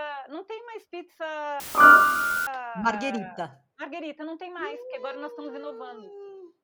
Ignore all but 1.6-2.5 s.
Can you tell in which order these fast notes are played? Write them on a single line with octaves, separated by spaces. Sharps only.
D#6 D6 F#6 F6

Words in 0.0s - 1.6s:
não tem mais pizza